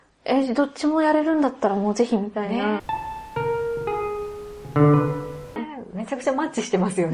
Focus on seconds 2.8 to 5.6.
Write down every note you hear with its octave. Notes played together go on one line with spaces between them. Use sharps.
A5
A#4
G#4
D3
B4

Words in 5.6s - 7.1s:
ねえめちゃくちゃマッチしてますよね。